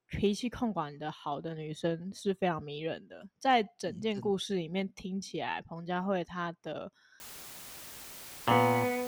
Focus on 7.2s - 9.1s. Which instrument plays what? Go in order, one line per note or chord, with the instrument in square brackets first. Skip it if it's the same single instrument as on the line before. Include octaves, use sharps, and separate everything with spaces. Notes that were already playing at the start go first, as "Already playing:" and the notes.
[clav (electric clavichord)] A#2 [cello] B3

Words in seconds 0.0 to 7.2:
脾气控管的好的女生是非常迷人的，在整件故事里面听起来，彭佳慧她的